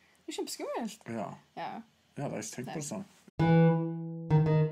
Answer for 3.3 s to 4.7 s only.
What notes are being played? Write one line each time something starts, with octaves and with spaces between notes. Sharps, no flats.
E3
D#3
D#3